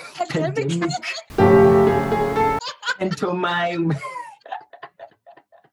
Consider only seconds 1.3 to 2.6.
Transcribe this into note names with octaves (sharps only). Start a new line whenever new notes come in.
F#2 C#3 F3 A3 G4
G#4
G#4
A4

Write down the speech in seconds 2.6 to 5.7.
Pantomime.